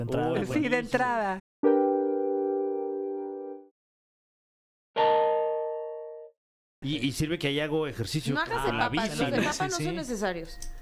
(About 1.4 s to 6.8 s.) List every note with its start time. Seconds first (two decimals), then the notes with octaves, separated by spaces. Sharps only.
1.63 D4 G4 A#4 B4 G5
4.96 A#4 C#5 D#5 A5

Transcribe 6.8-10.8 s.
Y, y sirve que ahí hago ejercicio. No hagas de la papas. bici. Los de Sí, papas no son necesarios.